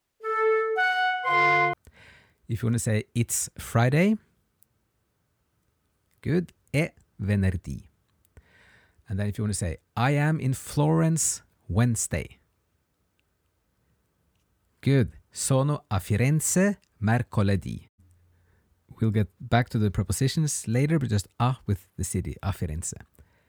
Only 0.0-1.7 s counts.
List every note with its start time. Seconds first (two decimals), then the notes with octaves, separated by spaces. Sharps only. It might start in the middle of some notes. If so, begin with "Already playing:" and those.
0.22 A4
0.77 F#5
1.25 D3 F4 B4 F5 C6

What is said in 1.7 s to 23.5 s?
If you want to say it's Friday, good. È venerdì. And then if you want to say I am in Florence Wednesday. Good. Sono a Firenze mercoledì. We'll get back to the prepositions later, but just a with the city, a Firenze.